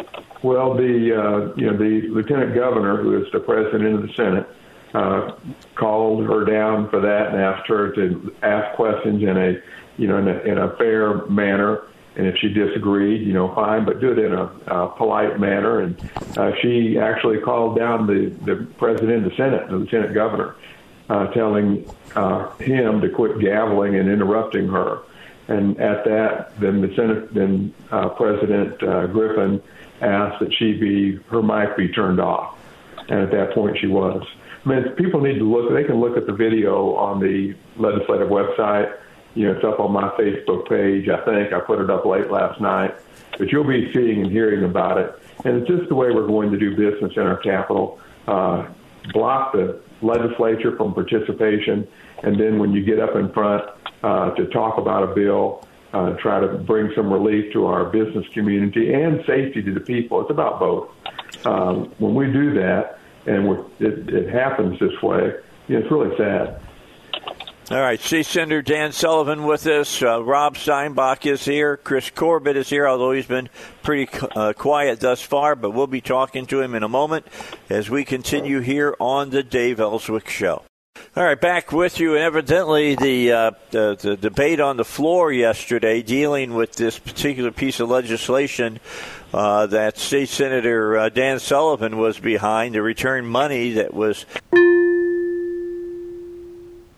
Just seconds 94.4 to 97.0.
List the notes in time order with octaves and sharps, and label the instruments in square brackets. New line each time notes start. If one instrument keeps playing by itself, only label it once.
[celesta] F4 A6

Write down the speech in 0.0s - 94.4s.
Well, the uh, you know the lieutenant governor, who is the president of the Senate, uh, called her down for that and asked her to ask questions in a you know in a, in a fair manner and if she disagreed, you know, fine, but do it in a, a polite manner. And uh, she actually called down the, the president of the Senate, the lieutenant governor, uh, telling uh, him to quit gaveling and interrupting her. And at that, then the Senate, then uh, President uh, Griffin asked that she be her mic be turned off. And at that point, she was. I mean, people need to look. They can look at the video on the legislative website you know, it's up on my Facebook page. I think I put it up late last night, but you'll be seeing and hearing about it. And it's just the way we're going to do business in our capital. Uh, block the legislature from participation, and then when you get up in front uh, to talk about a bill, uh, try to bring some relief to our business community and safety to the people. It's about both. Um, when we do that, and it, it happens this way, you know, it's really sad. All right, State Senator Dan Sullivan with us. Uh, Rob Steinbuch is here. Chris Corbitt is here, although he's been pretty uh, quiet thus far, but we'll be talking to him in a moment as we continue here on the Dave Elswick Show. All right, back with you. Evidently, the, uh, the, the debate on the floor yesterday dealing with this particular piece of legislation uh, that State Senator uh, Dan Sullivan was behind to return money that was